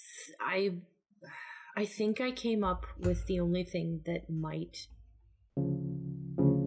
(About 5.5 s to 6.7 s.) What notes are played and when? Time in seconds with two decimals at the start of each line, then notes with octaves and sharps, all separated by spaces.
5.57 D2 C#3 F3
6.38 D2 C#3 F3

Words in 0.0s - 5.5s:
I, I think I came up with the only thing that might,